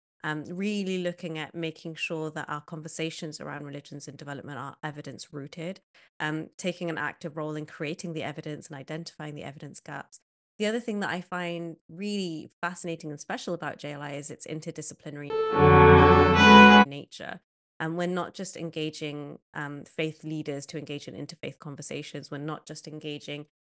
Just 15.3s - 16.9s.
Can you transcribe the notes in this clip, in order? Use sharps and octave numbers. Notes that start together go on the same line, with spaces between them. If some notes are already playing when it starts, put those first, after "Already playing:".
Already playing: A4
F2 D3 F#3
A4
G#3 C#4 F#4 B4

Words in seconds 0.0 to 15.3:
Um, really looking at making sure that our conversations around religions and development are evidence rooted, um, taking an active role in creating the evidence and identifying the evidence gaps. The other thing that I find really fascinating and special about JLI is its interdisciplinary